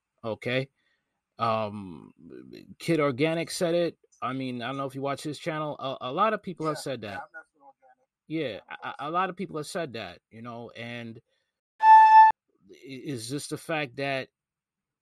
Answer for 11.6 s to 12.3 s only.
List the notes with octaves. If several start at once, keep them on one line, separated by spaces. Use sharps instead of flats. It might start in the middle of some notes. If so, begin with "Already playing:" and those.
A5